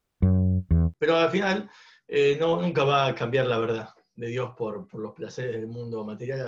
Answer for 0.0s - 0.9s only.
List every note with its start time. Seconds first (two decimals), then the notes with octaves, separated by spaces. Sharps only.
0.22 F#2
0.71 E2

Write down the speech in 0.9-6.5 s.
pero al final no, nunca va a cambiar la verdad de Dios por, los placeres del mundo material.